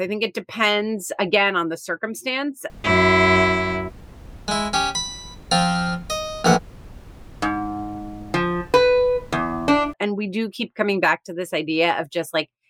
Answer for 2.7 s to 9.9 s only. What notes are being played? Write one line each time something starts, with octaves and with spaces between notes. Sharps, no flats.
F#2 E4
G#3 E4
C#4 G4
B5
F3 C4 F4
D#5
A#1 A2 E3 F#5
G#2
F3
B4
E2
D4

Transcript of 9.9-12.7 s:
And we do keep coming back to this idea of just like